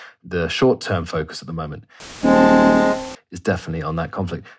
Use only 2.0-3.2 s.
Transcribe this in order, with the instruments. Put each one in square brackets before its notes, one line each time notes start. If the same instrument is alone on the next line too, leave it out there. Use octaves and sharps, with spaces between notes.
[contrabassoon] D#1 [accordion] G#3 [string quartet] C4 A5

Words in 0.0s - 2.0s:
the short term focus at the moment